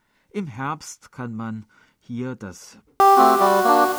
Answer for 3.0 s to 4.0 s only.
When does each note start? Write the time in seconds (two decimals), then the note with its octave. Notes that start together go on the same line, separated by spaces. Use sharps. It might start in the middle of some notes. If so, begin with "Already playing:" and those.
Already playing: G4
3.16 A3 C4 F#4
3.40 G3 F#4
3.64 A#3 D4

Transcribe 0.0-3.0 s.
Im Herbst kann man hier das